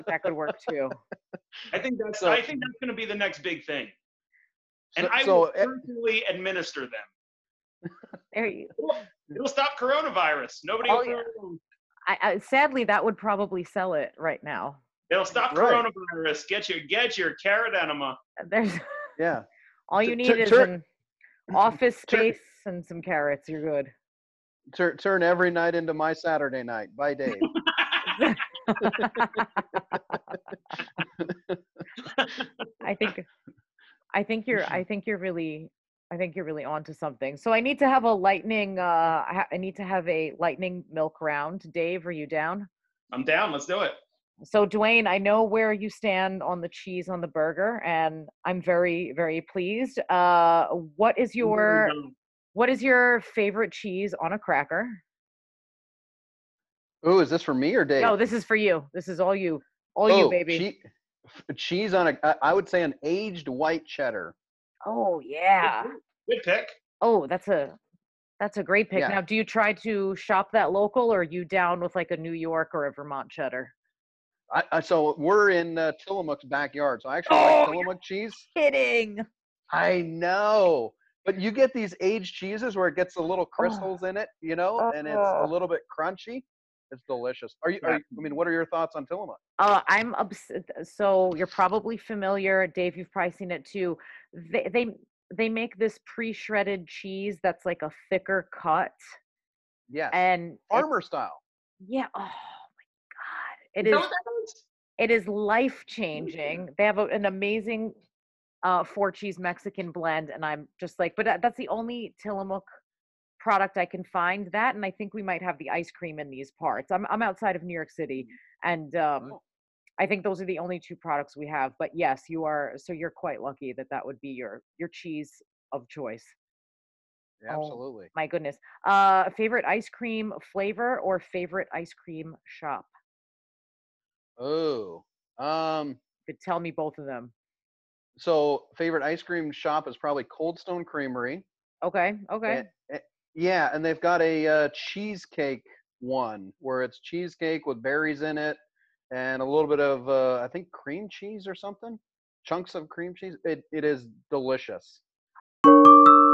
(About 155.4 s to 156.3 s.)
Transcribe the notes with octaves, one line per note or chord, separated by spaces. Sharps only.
D4 A#4 C#5 C#6
D6
E6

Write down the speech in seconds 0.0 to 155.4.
that could work too. I think that's So- I think that's going to be the next big thing, and So- I so, will personally administer them. There you, It'll stop coronavirus. Nobody. Oh, will yeah. I, I, sadly, that would probably sell it right now. It'll stop Right. coronavirus. Get your get your carrot enema. Uh, there's yeah all you Tur- need tur- is tur- an office tur- space and some carrots. You're good. Tur- turn every night into my saturday night by dave I think, I think you're, I think you're really, I think you're really onto something. So I need to have a lightning. Uh, I, ha- I need to have a lightning milk round. Dave, are you down? I'm down. Let's do it. So Dwayne, I know where you stand on the cheese on the burger, and I'm very, very pleased. Uh, what is your what is your favorite cheese on a cracker? Ooh, is this for me or dave No, this is for you. This is all you, all you, Oh, baby. che- cheese on a, I would say an aged white cheddar oh yeah. Good pick. Oh, that's a that's a great pick. Yeah. Now, do you try to shop that local, or are you down with like a New York or a Vermont cheddar? I, I, so we're in uh, Tillamook's backyard. So I actually Oh, like you're- Tillamook cheese. Kidding. I know, but you get these aged cheeses where it gets the little crystals in it, you know, and it's a Oh. little bit crunchy. It's delicious. Are you? Are you I mean, what are your thoughts on Tillamook? Uh, I'm obs- so you're probably familiar, Dave. You've probably seen it too. They they they make this pre-shredded cheese that's like a thicker cut, Yes, and it's- farmer style. yeah. Oh my god, it Is that is what that is? it is life changing. They have a, an amazing uh, four cheese Mexican blend, and I'm just like, but that, that's the only Tillamook product I can find. That, and I think we might have the ice cream in these parts. I'm I'm outside of New York City, and um, Oh. I think those are the only two products we have. But yes, you are. So you're quite lucky that that would be your your cheese of choice. Yeah, Oh. absolutely. My goodness. Uh, favorite ice cream flavor or favorite ice cream shop? Oh, um, You could tell me both of them. So favorite ice cream shop is probably Cold Stone Creamery. Okay. Okay. Eh, eh, yeah, and they've got a uh, cheesecake one where it's cheesecake with berries in it and a little bit of uh, I think cream cheese or something, chunks of cream cheese. It it is delicious.